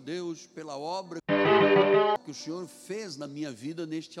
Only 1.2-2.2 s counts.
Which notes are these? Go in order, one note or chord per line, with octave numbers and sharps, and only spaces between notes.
G2 G3
G#2 G#3
G2 G3
F#3
G3
G#3